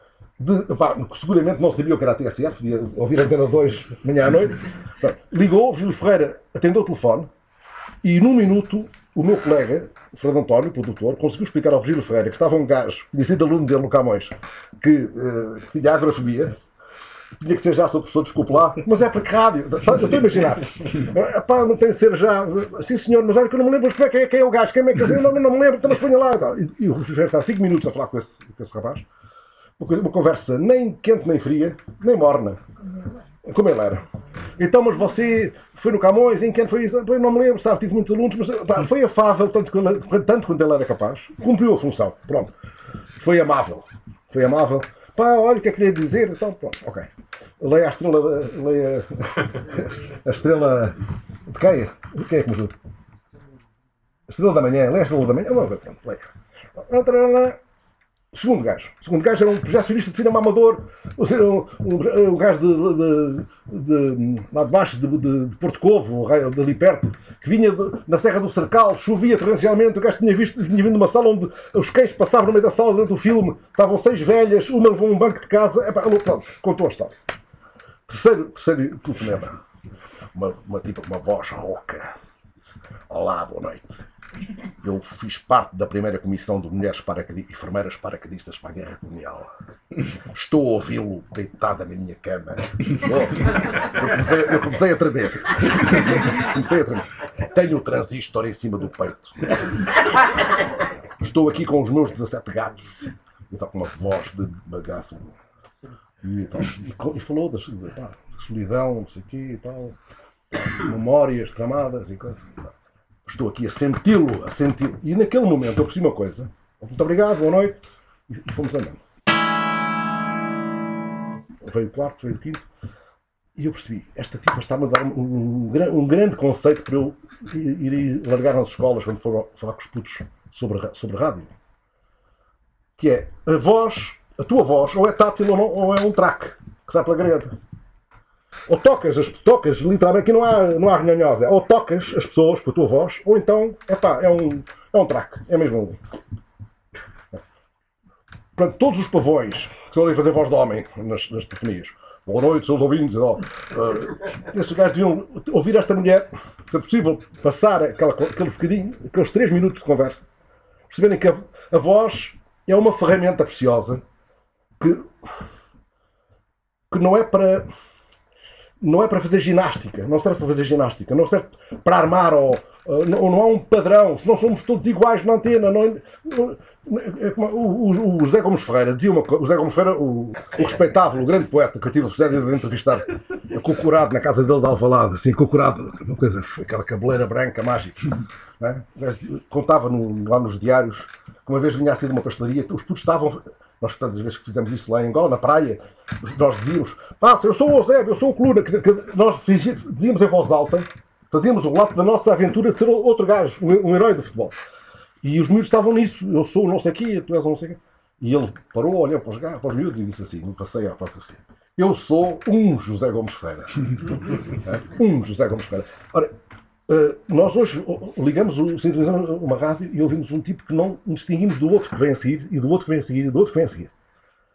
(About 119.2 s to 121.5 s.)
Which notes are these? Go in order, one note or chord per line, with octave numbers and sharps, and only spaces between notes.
A2 D3 E3 G#3 C#4 E4